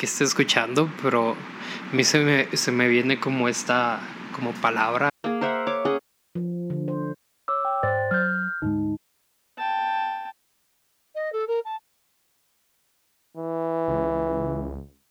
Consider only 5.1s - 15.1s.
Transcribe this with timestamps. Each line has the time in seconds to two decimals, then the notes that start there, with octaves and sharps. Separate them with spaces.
5.24 A#3 G#4
5.41 A#4 C5 E5 F#5
5.67 C#5 D6
5.85 C#4 G#4 F#5
6.35 F3
6.70 D3
6.88 C5
7.48 C#5 D6 E6
7.65 G5
7.83 G#2 C5 D5 A6
8.11 F#3 F6 G6
8.62 D2 G#2 G#3 D#4
9.58 G5 A5
11.15 D#5
11.32 A4
11.47 A#4
11.65 A5
13.37 E3
13.88 C#2